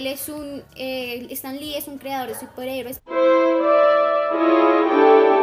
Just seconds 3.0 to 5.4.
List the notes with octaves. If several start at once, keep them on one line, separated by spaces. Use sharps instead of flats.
E4 C5
D5 E5
E4 F4 G#4 C#5 D#5
D4 E4 G4 A4 C#5 G5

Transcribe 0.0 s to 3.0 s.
él es un. eh, Stan Lee es un creador de superhéroes,